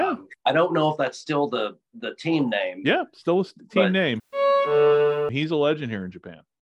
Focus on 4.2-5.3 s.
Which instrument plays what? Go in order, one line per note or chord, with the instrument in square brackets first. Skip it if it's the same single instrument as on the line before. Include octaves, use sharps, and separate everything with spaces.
[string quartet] C#5
D3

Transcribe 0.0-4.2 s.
time. I don't know if that's still the the team name. yeah, still a team But- name.